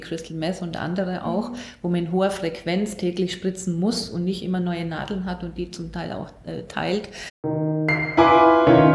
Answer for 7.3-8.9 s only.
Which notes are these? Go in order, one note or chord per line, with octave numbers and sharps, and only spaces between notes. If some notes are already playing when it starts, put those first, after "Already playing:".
D#3
C7
E4 F4 B4 G#5 D6
D#3 C#4 F4 C#5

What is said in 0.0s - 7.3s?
Crystal Meth und andere auch, wo man in hoher Frequenz täglich spritzen muss und nicht immer neue Nadeln hat und die zum Teil auch äh, teilt,